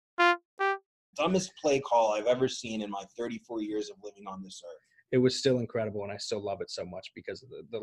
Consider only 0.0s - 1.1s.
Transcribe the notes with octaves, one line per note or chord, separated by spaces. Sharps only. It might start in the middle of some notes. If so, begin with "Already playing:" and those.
F4
G4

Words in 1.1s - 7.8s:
Dumbest play call I've ever seen in my 34 years of living on this earth. It was still incredible, and I still love it so much because of the, the